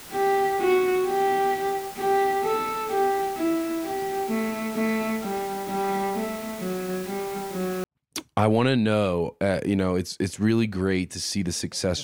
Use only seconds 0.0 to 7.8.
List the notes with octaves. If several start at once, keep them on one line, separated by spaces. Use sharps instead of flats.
G4
F#4
G4
G4
A4
G4
E4
G4
A3
A3
G3
G3
A3
F#3
G3
F#3